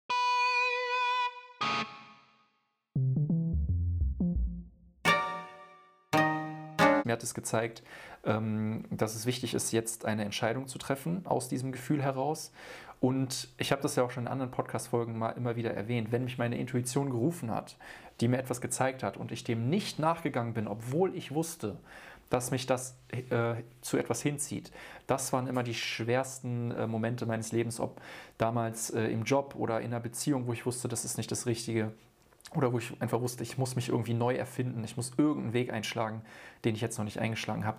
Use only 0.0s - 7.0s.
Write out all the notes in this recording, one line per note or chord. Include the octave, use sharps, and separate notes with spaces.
B4
A3 G#4
C3
D3
E3
D2
F2
C2
F3
A#1
F#4 A#4 D5 A#5
D#3 D#5
G#3 C#4 D4 F#4